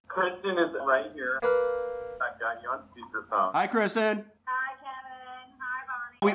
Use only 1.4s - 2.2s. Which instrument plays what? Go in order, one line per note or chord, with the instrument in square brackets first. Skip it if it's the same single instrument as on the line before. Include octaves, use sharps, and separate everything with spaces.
[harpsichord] A#3 B4 F5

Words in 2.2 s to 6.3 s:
I've got you on speakerphone. Hi, Kristen. Hi, Kevin. Hi, Bonnie.